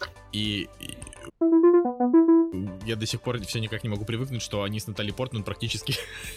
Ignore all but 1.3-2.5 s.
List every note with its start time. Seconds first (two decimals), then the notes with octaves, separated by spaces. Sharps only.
1.41 E4
1.52 E4
1.63 F4
1.73 F4
1.85 B3
2.00 B3
2.13 E4
2.28 E4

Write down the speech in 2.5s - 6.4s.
я до сих пор все никак не могу привыкнуть, что они с Натали Портман практически